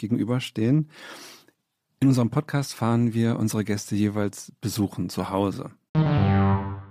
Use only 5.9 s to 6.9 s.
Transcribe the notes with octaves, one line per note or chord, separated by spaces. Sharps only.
D#3
D3
G2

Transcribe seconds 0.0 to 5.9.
gegenüberstehen. In unserem Podcast fahren wir unsere Gäste jeweils besuchen zu Hause,